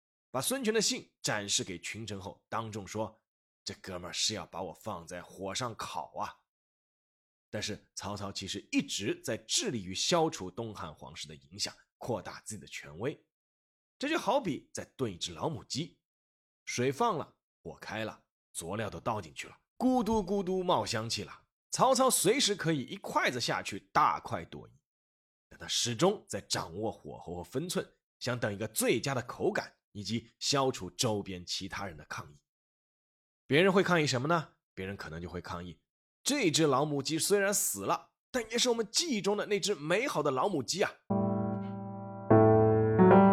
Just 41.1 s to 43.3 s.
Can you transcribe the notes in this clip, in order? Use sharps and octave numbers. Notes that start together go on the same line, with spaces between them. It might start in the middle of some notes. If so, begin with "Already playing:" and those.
Already playing: A2 G3 A3
A2 A3
F#3
G3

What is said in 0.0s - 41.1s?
把孙权的信展示给群臣后，当众说：“这哥们儿是要把我放在火上烤啊！”但是，曹操其实一直在致力于消除东汉皇室的影响。扩大自己的权威，这就好比在炖一只老母鸡，水放了，火开了，佐料都倒进去了，咕嘟咕嘟冒香气了。曹操随时可以一筷子下去，大快朵颐，但他始终在掌握火候和分寸，想等一个最佳的口感，以及消除周边其他人的抗议。别人会抗议什么呢？别人可能就会抗议：这只老母鸡虽然死了，但也是我们记忆中的那只美好的老母鸡啊！